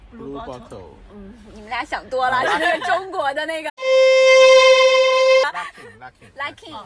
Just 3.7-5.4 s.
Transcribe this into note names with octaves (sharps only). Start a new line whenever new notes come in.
C5
C5